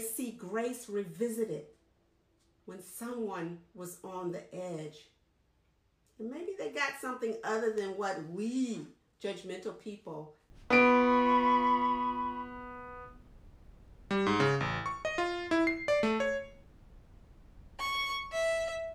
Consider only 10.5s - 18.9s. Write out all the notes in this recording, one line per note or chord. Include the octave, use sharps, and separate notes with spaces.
B3 F4 B5 C#6 D7
G3
G#2
C#3
A1
C#6
D#5
F4
E4
C7
D5
A3
C#5
C#6
E5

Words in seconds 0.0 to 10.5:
see grace revisited when someone was on the edge and maybe they got something other than what we, judgmental people,